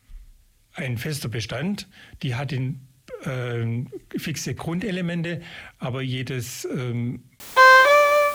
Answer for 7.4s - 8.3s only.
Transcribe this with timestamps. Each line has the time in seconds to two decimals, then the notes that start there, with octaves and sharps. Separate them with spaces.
7.57 C5
7.87 D5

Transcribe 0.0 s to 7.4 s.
ein fester Bestand. Die hat in, äh, fixe Grundelemente, aber jedes ähm,